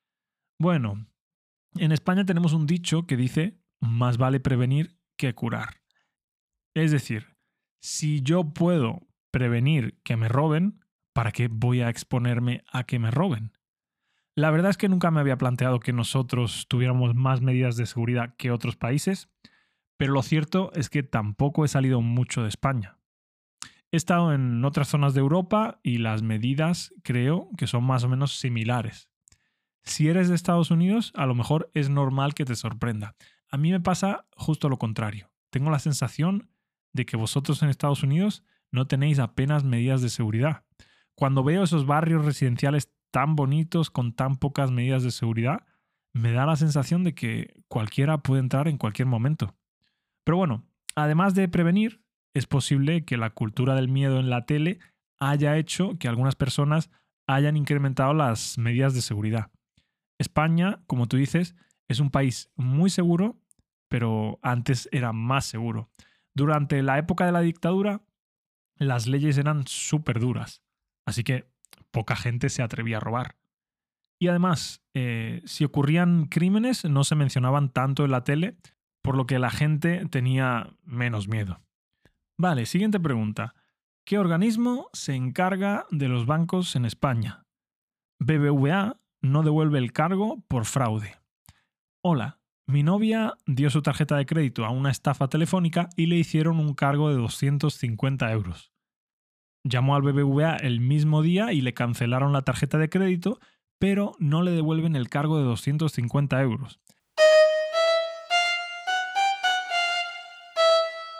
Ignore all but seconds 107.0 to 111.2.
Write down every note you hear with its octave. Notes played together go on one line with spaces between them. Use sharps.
D#5
E5
F5
F#5
G5
F#5
F5
E5